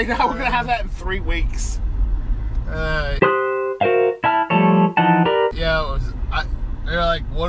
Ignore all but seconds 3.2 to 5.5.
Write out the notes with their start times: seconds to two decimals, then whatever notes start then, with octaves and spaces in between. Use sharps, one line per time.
3.22 G4 C5 C6 D#6 F#6
3.81 F#4 A#4 C5 E5 F5
4.24 E4 E5 A5 F6
4.50 F3 G3 A3 A4 C#5
4.97 E3 F3 D#4 F#5 A5
5.25 G4 A#4 B4 D5 A#5